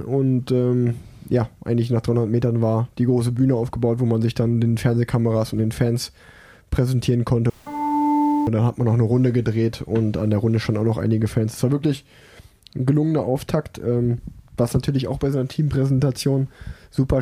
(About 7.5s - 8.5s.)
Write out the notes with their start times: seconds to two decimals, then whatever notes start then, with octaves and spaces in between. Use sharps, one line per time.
7.66 D4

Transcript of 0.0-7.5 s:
und ähm, ja, eigentlich nach 300 Metern war die große Bühne aufgebaut, wo man sich dann den Fernsehkameras und den Fans präsentieren konnte.